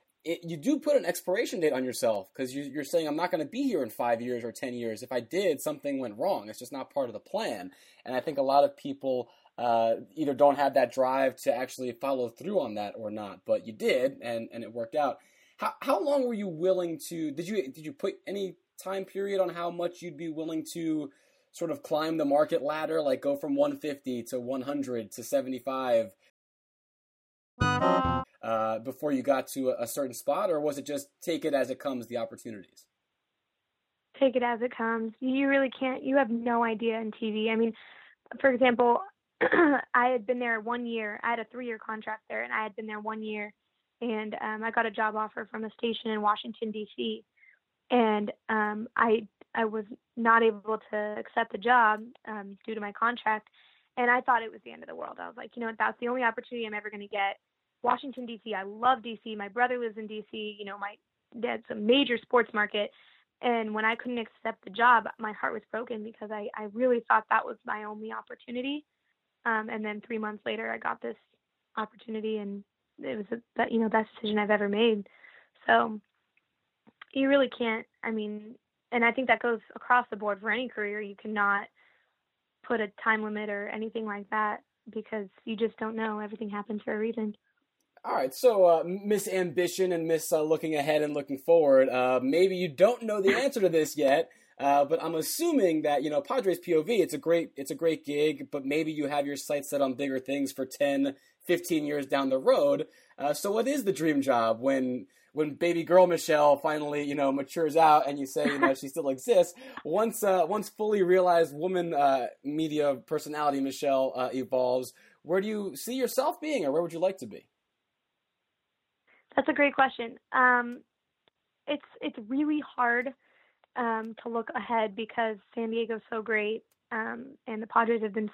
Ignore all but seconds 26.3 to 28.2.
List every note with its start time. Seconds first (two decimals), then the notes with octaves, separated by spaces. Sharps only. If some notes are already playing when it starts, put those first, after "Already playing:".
27.61 G2 D3 B3 D#6 F#6
27.81 F3 F#3 C4 C#4 D#5
28.04 E2 B2 F3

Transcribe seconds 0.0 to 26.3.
it, you do put an expiration date on yourself because you, you're saying I'm not going to be here in five years or ten years. If I did, something went wrong. It's just not part of the plan. And I think a lot of people uh, either don't have that drive to actually follow through on that or not. But you did, and and it worked out. How how long were you willing to? Did you did you put any time period on how much you'd be willing to sort of climb the market ladder, like go from 150 to 100 to 75